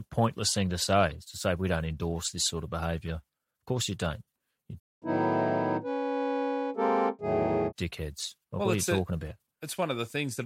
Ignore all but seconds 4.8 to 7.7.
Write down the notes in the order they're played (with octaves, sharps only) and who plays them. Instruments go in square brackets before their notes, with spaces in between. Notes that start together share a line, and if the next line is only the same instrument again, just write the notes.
[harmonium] A2 D#3 F#3 B3 D#4 E4
C#4 B4
G#3 A#3 C4 G4 A4 A#4
E2 A2 D#3 F#3 A3 G#4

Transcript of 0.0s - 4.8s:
a pointless thing to say, is to say we don't endorse this sort of behaviour. Of course you don't, you